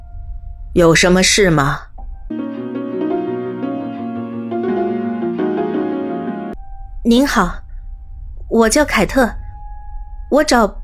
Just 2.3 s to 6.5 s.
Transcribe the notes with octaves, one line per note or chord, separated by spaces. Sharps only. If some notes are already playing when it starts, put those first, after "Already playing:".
Already playing: A#2 D#4
C#4
B2
C#4
F#3
D#4
F#3 F4
B2
F#3
C#4
A#2
A#2
A#2
A#2
A#2 F4
G#3 F#4
F4
A#2
A#2
F3 F4
G#3 D#4 F#4
F3 F4 G#4
C#4 D#4 F#4
C#4
F3
G#3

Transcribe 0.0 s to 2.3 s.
有什么事吗？